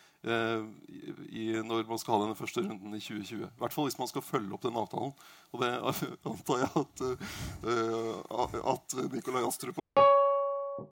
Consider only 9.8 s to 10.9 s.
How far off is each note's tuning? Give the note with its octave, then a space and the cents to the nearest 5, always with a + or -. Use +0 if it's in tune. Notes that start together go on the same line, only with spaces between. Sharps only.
C#5 +15 G#5 -10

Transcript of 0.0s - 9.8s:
eh, i, når man skal ha denne første runden i 2020. I hvert fall hvis man skal følge opp den avtalen. Og det antar jeg at, uh, at Nikolai Astrup